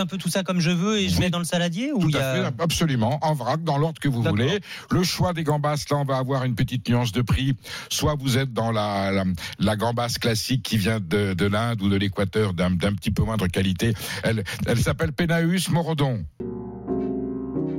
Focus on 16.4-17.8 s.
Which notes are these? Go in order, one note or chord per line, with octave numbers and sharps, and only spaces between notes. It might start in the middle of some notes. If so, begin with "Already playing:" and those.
Already playing: C2 A#2 F#3
C#2 C3 F#3
D#3 F#3 C#4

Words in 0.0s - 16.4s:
peu tout ça comme je veux et je mets dans le saladier ou Tout il y a... fait, absolument, en vrac, dans l'ordre que vous voulez. Le choix des gambas, là, on va avoir une petite nuance de prix. Soit vous êtes dans la, la, la gambasse classique qui vient de, de l'Inde ou de l'Équateur d'un d'un petit peu moindre qualité. Elle, elle s'appelle Penaeus morodon.